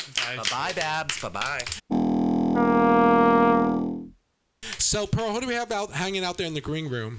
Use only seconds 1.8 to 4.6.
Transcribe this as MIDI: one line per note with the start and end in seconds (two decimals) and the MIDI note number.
1.91 4.10 28
2.56 3.89 58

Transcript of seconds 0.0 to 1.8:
Bye. Bye. Bye. Babs. Bye. Bye.